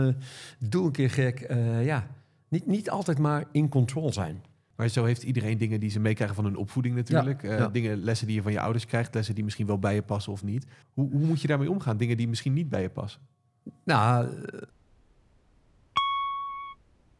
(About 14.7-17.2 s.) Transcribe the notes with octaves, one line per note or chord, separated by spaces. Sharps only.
C#6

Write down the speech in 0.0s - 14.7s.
eh, doe een keer gek. eh, ja, niet, niet altijd maar in control zijn. Maar zo heeft iedereen dingen die ze meekrijgen van hun opvoeding natuurlijk. Ja, Eh. Dingen, lessen die je van je ouders krijgt. Lessen die misschien wel bij je passen of niet. Hoe, hoe moet je daarmee omgaan? Dingen die misschien niet bij je passen. Nou,